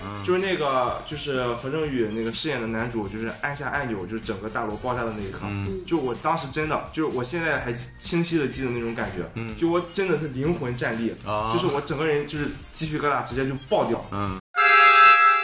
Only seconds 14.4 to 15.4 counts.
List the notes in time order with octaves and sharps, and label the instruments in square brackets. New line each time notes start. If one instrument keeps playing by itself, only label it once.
[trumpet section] G4 G#4 F5 [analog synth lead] E6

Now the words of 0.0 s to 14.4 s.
就是那个就是何正宇那个饰演的男主，就是按下按钮，就是整个大楼爆炸的那一刻，嗯。就我当时真的，就是我现在还清晰的记得那种感觉，嗯。就我真的是灵魂战栗，啊。就是我整个人就是鸡皮疙瘩直接就爆掉，嗯。